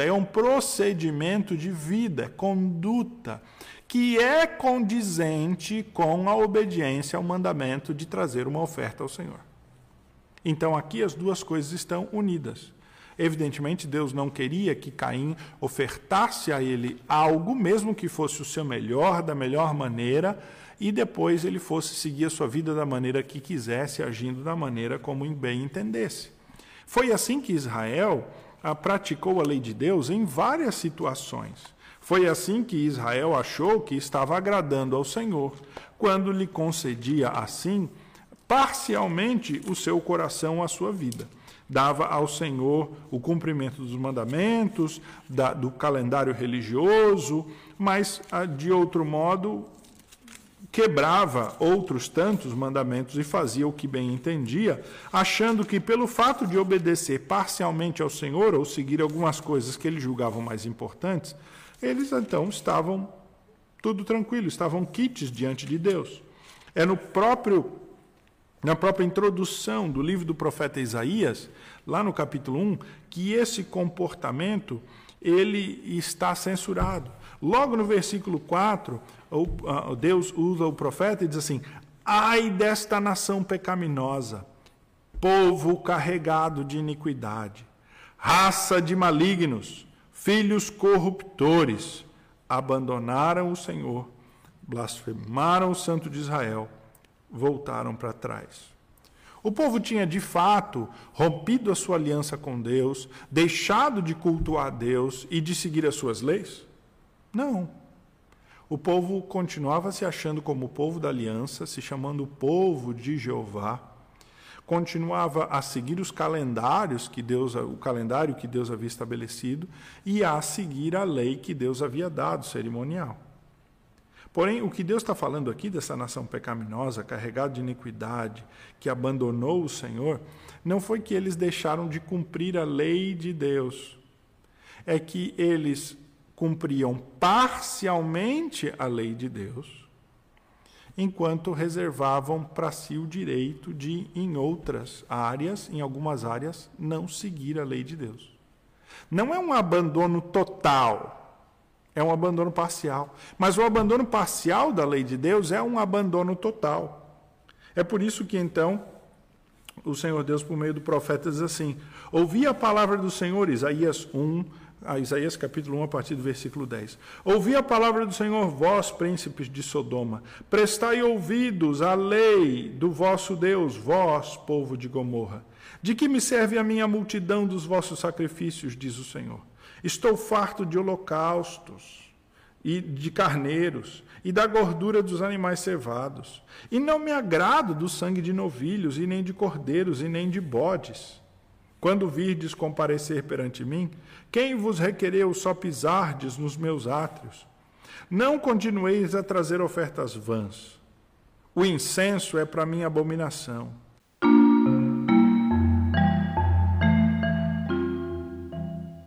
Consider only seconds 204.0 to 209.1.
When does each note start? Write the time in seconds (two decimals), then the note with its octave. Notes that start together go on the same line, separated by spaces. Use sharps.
204.22 A#3 D4 F4
204.66 C3
205.08 G3 A#3 E4
205.51 F2
205.94 E3 G3
206.37 F2
206.81 E3 A3
207.23 E3
207.66 G3 C4 F4
208.10 E2
208.52 E3 G3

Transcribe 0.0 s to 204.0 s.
É um procedimento de vida, conduta que é condizente com a obediência ao mandamento de trazer uma oferta ao Senhor. Então aqui as duas coisas estão unidas. Evidentemente, Deus não queria que Caim ofertasse a ele algo, mesmo que fosse o seu melhor, da melhor maneira, e depois ele fosse seguir a sua vida da maneira que quisesse, agindo da maneira como bem entendesse. Foi assim que Israel ah, praticou a lei de Deus em várias situações. Foi assim que Israel achou que estava agradando ao Senhor, quando lhe concedia assim parcialmente o seu coração à sua vida. Dava ao Senhor o cumprimento dos mandamentos, da, do calendário religioso, mas ah, de outro modo quebrava outros tantos mandamentos e fazia o que bem entendia, achando que pelo fato de obedecer parcialmente ao Senhor ou seguir algumas coisas que eles julgavam mais importantes, eles então estavam tudo tranquilo, estavam quites diante de Deus. É no próprio na própria introdução do livro do profeta Isaías, lá no capítulo 1, que esse comportamento ele está censurado. Logo no versículo 4, Deus usa o profeta e diz assim: Ai desta nação pecaminosa, povo carregado de iniquidade, raça de malignos, filhos corruptores, abandonaram o Senhor, blasfemaram o Santo de Israel voltaram para trás. O povo tinha de fato rompido a sua aliança com Deus, deixado de cultuar Deus e de seguir as suas leis? Não. O povo continuava se achando como o povo da aliança, se chamando o povo de Jeová, continuava a seguir os calendários que Deus, o calendário que Deus havia estabelecido e a seguir a lei que Deus havia dado cerimonial. Porém, o que Deus está falando aqui dessa nação pecaminosa, carregada de iniquidade, que abandonou o Senhor, não foi que eles deixaram de cumprir a lei de Deus, é que eles cumpriam parcialmente a lei de Deus, enquanto reservavam para si o direito de, em outras áreas, em algumas áreas, não seguir a lei de Deus. Não é um abandono total é um abandono parcial. Mas o abandono parcial da lei de Deus é um abandono total. É por isso que então o Senhor Deus, por meio do profeta, diz assim: Ouvi a palavra do Senhor, Isaías 1, a Isaías capítulo 1, a partir do versículo 10. Ouvi a palavra do Senhor, vós, príncipes de Sodoma, prestai ouvidos à lei do vosso Deus, vós, povo de Gomorra. De que me serve a minha multidão dos vossos sacrifícios, diz o Senhor? Estou farto de holocaustos e de carneiros e da gordura dos animais cevados. E não me agrado do sangue de novilhos, e nem de cordeiros, e nem de bodes. Quando virdes comparecer perante mim, quem vos requereu só pisardes nos meus átrios? Não continueis a trazer ofertas vãs. O incenso é para mim abominação.